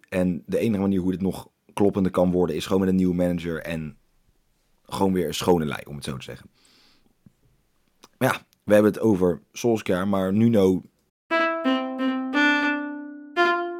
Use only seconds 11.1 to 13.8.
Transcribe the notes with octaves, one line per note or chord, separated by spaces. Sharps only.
E4
C4
C4
D4
F4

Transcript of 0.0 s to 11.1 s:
En de enige manier hoe dit nog kloppender kan worden... is gewoon met een nieuwe manager en gewoon weer een schone lei, om het zo te zeggen. Maar ja, we hebben het over Solskjaer, maar Nuno